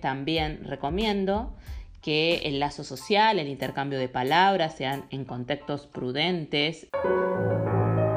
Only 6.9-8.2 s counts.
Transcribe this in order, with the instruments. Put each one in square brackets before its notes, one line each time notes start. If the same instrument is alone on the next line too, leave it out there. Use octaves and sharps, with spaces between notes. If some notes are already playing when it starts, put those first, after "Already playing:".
[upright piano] C#5
F#3 B4
A1
C#5
A1
D#5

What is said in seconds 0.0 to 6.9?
también recomiendo que el lazo social, el intercambio de palabras sean en contextos prudentes.